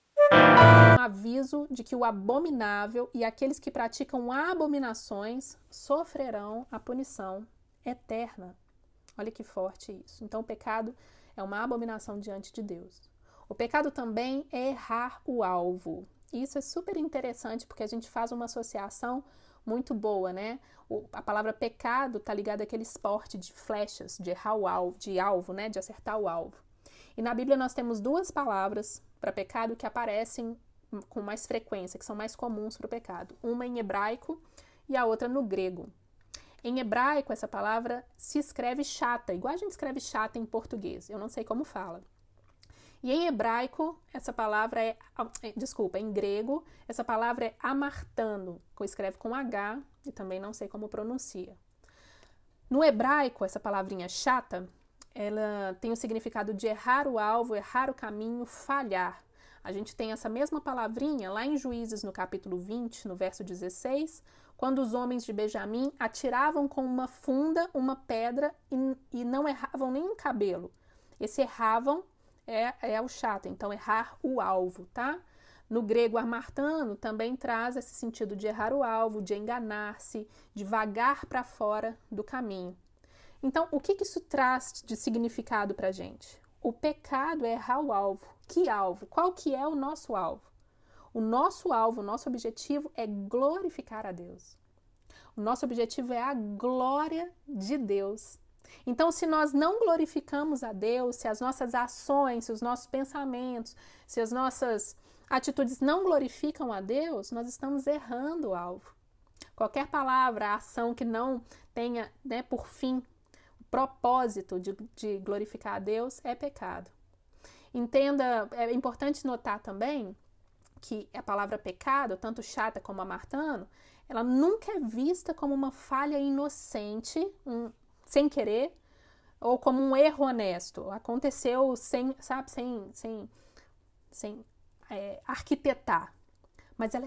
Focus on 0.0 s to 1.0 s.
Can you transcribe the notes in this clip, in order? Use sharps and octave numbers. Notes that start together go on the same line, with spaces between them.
D5
A#2 E3 G3 D#4 C5
A2 E5 B5 D6 F#6